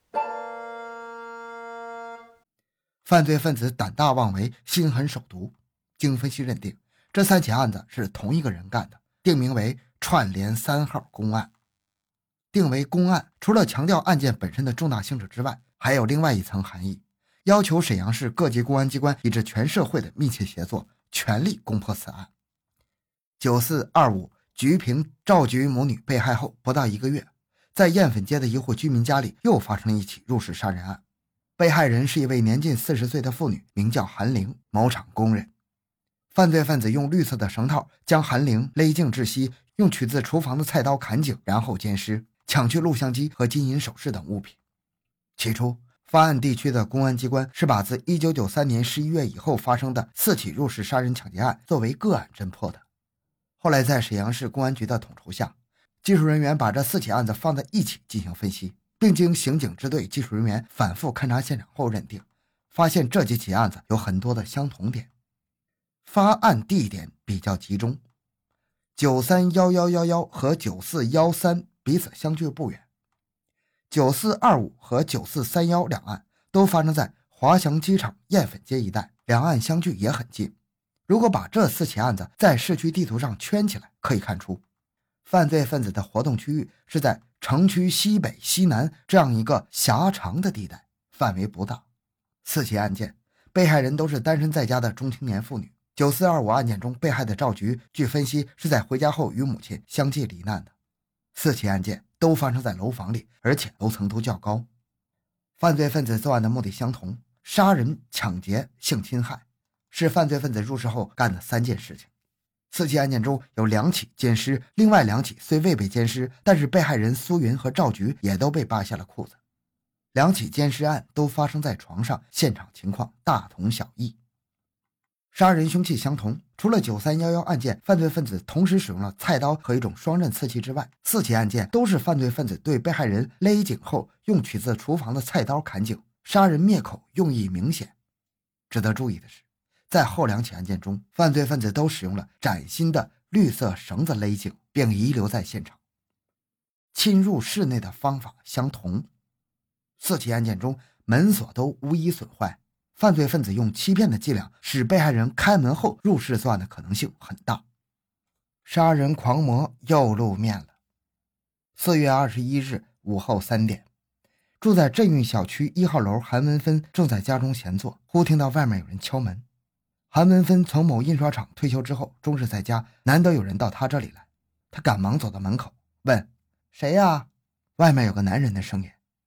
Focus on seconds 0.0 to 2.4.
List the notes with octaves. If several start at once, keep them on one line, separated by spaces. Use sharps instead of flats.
A#3 B4 D5 F5 A5